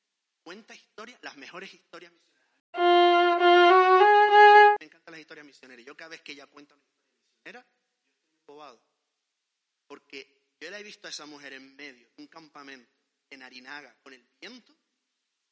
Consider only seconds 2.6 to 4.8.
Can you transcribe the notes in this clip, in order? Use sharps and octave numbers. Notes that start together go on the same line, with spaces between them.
F4
F4
F#4
G#4
G#4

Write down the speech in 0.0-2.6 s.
cuenta historias, las mejores historias misioneras.